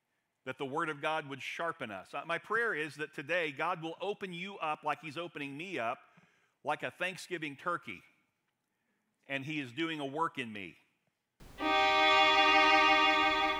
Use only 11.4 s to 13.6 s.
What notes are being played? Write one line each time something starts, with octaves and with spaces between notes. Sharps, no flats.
D#4 G4